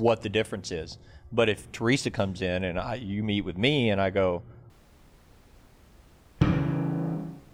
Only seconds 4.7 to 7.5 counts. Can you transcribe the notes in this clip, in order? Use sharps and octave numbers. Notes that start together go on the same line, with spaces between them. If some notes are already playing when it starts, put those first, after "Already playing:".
C#3 E3 G3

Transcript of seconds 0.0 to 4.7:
what the difference is. But if Teresa comes in and I, you meet with me, and I go,